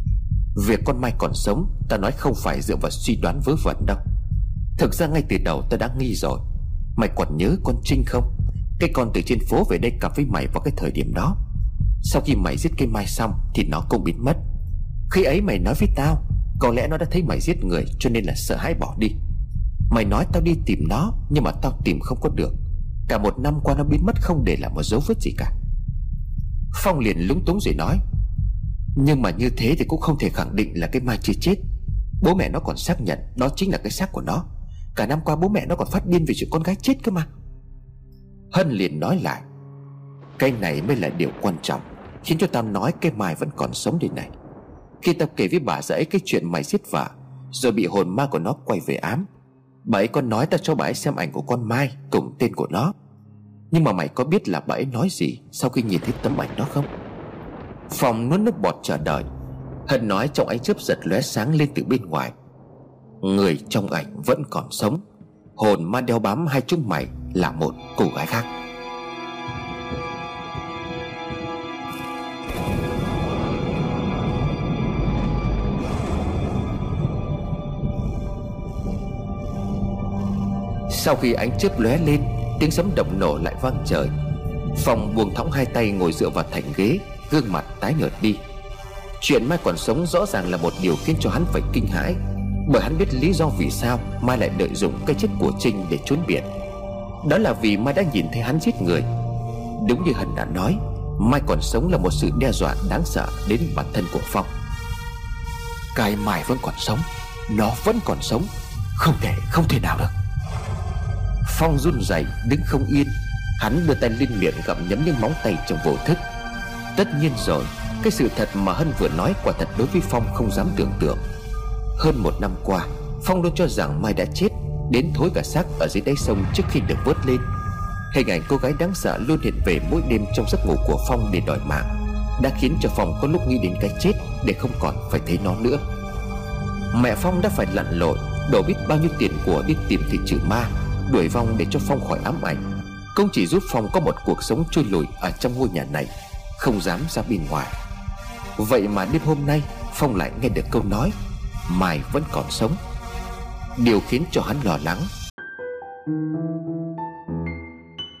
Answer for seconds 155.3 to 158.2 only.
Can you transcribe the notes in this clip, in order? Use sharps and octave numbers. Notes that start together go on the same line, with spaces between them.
G6
B4
G5
D#3
E3
E3
A5
E2
C7
F#7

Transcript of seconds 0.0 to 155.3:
Việc con Mai còn sống, Ta nói không phải dựa vào suy đoán vớ vẩn đâu. Thực ra ngay từ đầu ta đã nghi rồi. Mày còn nhớ con Trinh không? Cái con từ trên phố về đây cặp với mày vào cái thời điểm đó. Sau khi mày giết cây mai xong, Thì nó cũng biến mất. Khi ấy mày nói với tao, Có lẽ nó đã thấy mày giết người, Cho nên là sợ hãi bỏ đi. Mày nói tao đi tìm nó, Nhưng mà tao tìm không có được. Cả một năm qua nó biến mất không để lại một dấu vết gì cả. Phong liền lúng túng rồi nói, Nhưng mà như thế thì cũng không thể khẳng định là cái Mai chưa chết. Bố mẹ nó còn xác nhận Đó chính là cái xác của nó. Cả năm qua bố mẹ nó còn phát điên vì chuyện con gái chết cơ mà. Hân liền nói lại, Cái này mới là điều quan trọng, Khiến cho tao nói cái Mai vẫn còn sống đến này. Khi tao kể với bà ấy cái chuyện mày giết vợ, Rồi bị hồn ma của nó quay về ám, Bà ấy có nói ta cho bà ấy xem ảnh của con Mai, Cùng tên của nó. Nhưng mà mày có biết là bà ấy nói gì Sau khi nhìn thấy tấm ảnh đó không? Phòng nuốt nước bọt chờ đợi Hân nói trong ánh chớp giật lóe sáng lên từ bên ngoài. Người trong ảnh vẫn còn sống, Hồn ma đeo bám hai chúng mày Là một cô gái khác. Sau khi ánh chớp lóe lên Tiếng sấm động nổ lại vang trời. Phong buông thõng hai tay ngồi dựa vào thành ghế Gương mặt tái nhợt đi. Chuyện Mai còn sống rõ ràng là một điều khiến cho hắn phải kinh hãi Bởi hắn biết lý do vì sao Mai lại lợi dụng cái chết của Trinh để trốn biệt. Đó là vì Mai đã nhìn thấy hắn giết người. Đúng như Hân đã nói Mai còn sống là một sự đe dọa đáng sợ đến bản thân của Phong. Cái Mai vẫn còn sống Nó vẫn còn sống Không thể, không thể nào được. Phong run rẩy đứng không yên, Hắn đưa tay lên miệng gặm nhấm những móng tay trong vô thức. Tất nhiên rồi, Cái sự thật mà Hân vừa nói quả thật đối với Phong không dám tưởng tượng. Hơn một năm qua, Phong luôn cho rằng Mai đã chết, Đến thối cả xác ở dưới đáy sông trước khi được vớt lên. Hình ảnh cô gái đáng sợ luôn hiện về mỗi đêm trong giấc ngủ của Phong để đòi mạng, Đã khiến cho Phong có lúc nghĩ đến cái chết Để không còn phải thấy nó nữa. Mẹ Phong đã phải lặn lội, Đổ biết bao nhiêu tiền của đi tìm thị trừ ma. Đuổi vong để cho Phong khỏi ám ảnh. Công chỉ giúp Phong có một cuộc sống trôi lùi Ở trong ngôi nhà này, Không dám ra bên ngoài. Vậy mà đêm hôm nay, Phong lại nghe được câu nói, Mai vẫn còn sống. Điều khiến cho hắn lo lắng,